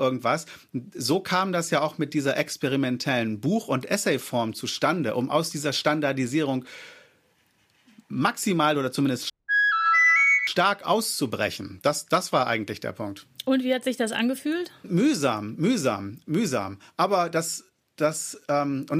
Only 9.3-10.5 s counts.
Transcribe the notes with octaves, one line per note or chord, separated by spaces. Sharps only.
G#6
E6
B6
C#7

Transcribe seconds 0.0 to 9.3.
irgendwas. So kam das ja auch mit dieser experimentellen Buch- und Essayform zustande, um aus dieser Standardisierung maximal oder zumindest